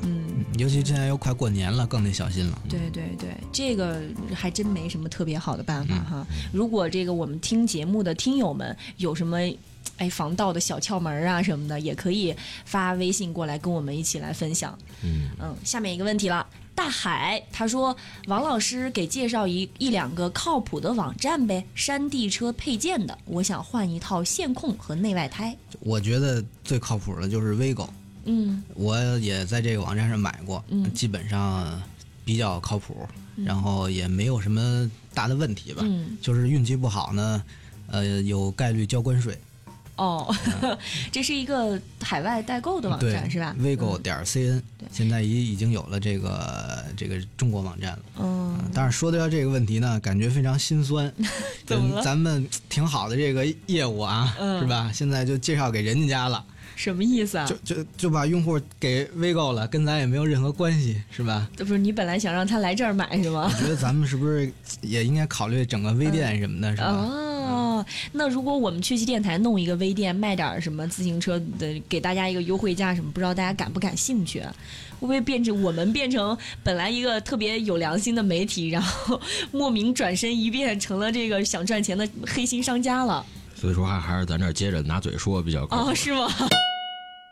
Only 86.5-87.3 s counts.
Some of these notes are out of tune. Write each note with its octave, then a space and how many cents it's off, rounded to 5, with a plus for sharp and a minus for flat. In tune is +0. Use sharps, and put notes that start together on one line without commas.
F#5 -25